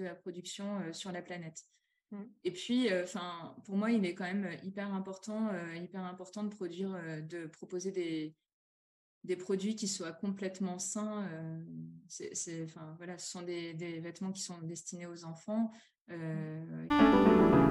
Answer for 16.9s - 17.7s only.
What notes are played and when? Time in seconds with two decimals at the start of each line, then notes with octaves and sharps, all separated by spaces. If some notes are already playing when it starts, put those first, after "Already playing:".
Already playing: D4
16.99 A3 C#4
17.13 G3 B3
17.26 F#3 A3
17.39 E3 G3
17.52 C#3 E3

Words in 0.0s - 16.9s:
la production sur la planète. Mm. Et puis, euh, enfin, pour moi, il est quand même hyper important, euh, hyper important de produire, euh, de proposer des, des produits qui soient complètement sains. c'est, enfin, voilà, ce sont des, des, vêtements qui sont destinés aux enfants, mm.